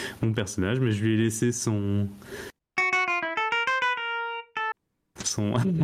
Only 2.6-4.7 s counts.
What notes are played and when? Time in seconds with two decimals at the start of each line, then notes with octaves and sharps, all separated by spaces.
2.78 F#4
2.93 F#4
3.08 F4
3.23 E4
3.37 A4
3.52 A#4
3.67 C5
3.82 B4
3.97 A#4
4.57 A4